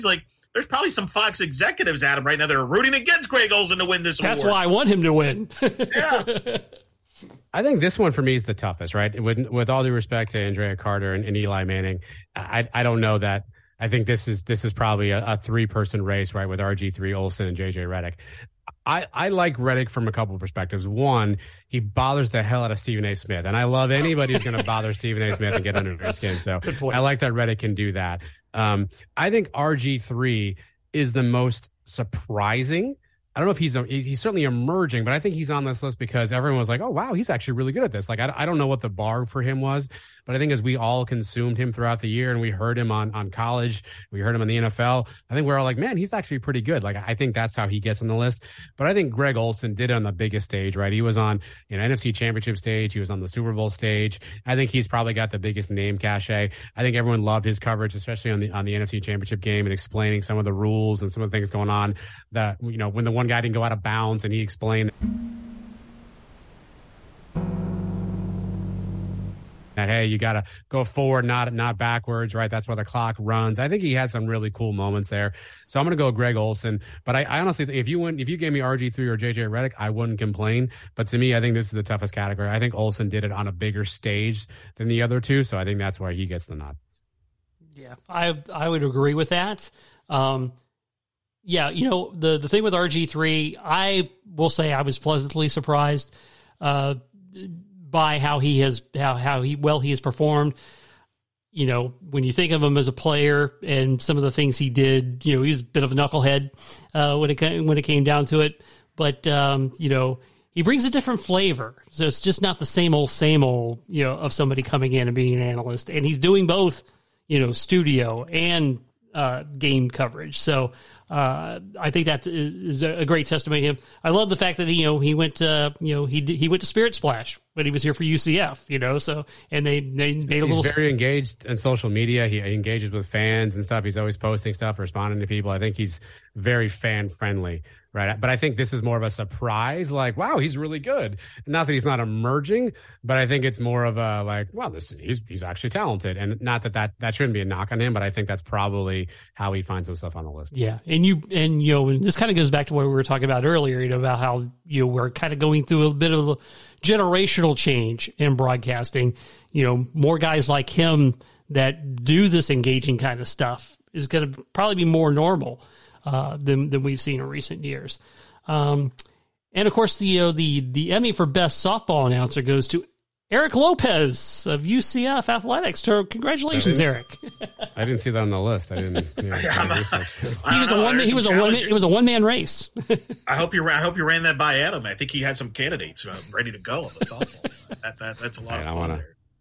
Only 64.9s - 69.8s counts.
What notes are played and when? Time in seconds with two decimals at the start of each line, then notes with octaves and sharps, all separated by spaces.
65.01 G#3 A#3
67.35 G1 E3 F#3